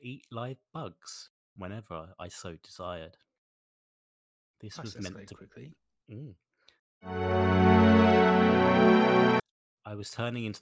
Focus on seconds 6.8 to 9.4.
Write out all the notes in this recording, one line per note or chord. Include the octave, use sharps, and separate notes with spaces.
F#2 F#3 A3 F#5
F#5
E5
B2 F#3 A3 G5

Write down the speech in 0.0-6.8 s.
eat live bugs whenever I so desired. This was meant to quickly. Mm.